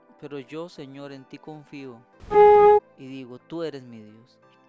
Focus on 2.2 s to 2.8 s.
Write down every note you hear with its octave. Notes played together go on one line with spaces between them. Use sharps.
G#4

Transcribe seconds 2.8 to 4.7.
y digo, tú eres mi Dios.